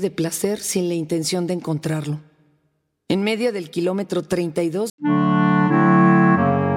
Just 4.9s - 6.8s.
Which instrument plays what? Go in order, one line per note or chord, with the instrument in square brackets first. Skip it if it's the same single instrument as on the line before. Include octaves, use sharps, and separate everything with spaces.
[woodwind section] D3 F#3 A3 D4
D3 F#3 A3 C4 E4
F#2 C#3 F#3 A#3